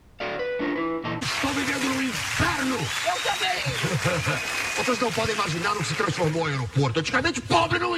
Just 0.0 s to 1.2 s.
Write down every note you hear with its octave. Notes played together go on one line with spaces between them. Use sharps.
F#4 A4 D5 F5
B4
A3 D4 F4 A#4
E4 B4
A#2 E3 D#4 A4